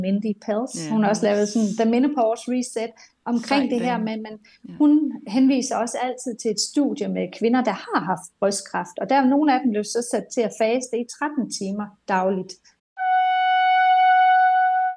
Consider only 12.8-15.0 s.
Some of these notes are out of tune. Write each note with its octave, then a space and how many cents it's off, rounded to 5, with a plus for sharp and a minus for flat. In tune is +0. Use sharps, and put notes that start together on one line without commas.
F#5 +5